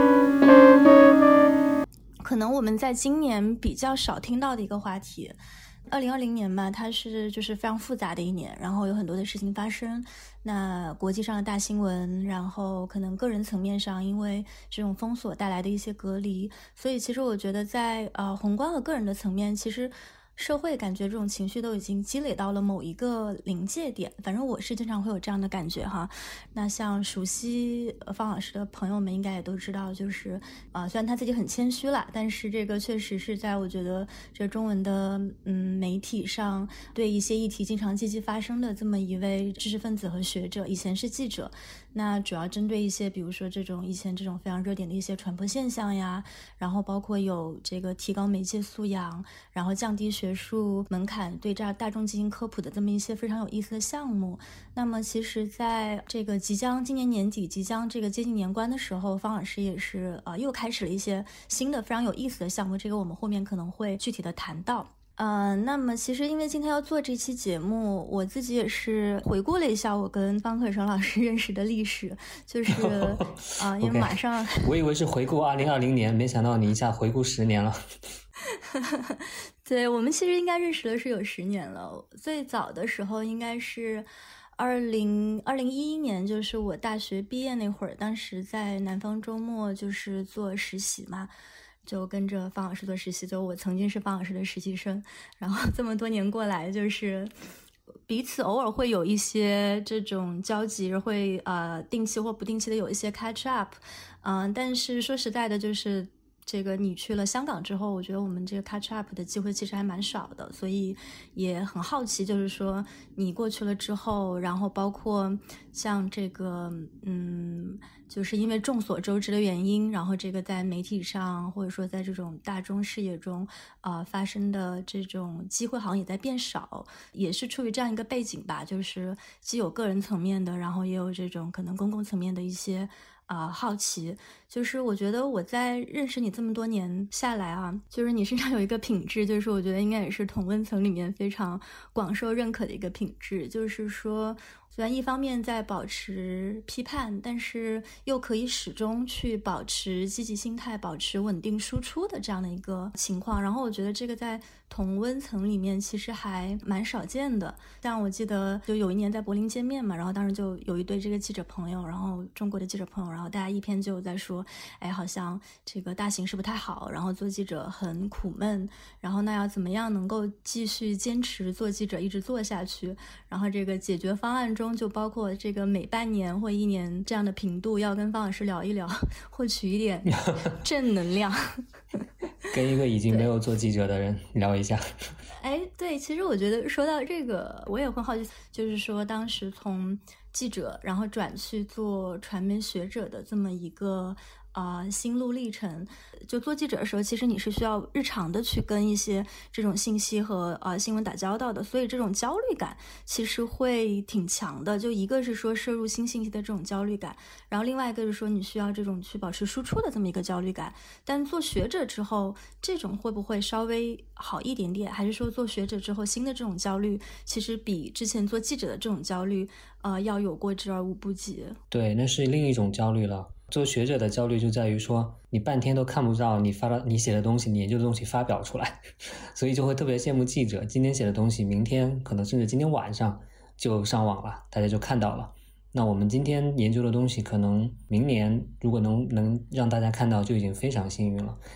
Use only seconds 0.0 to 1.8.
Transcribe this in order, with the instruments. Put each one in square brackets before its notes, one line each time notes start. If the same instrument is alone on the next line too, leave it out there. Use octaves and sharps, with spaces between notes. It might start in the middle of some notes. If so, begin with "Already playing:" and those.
Already playing: [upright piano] C#4 D4 [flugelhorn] B4
[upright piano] C#4
[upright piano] D4 [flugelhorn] C5
[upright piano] D#4 [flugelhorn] C#5
[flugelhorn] D5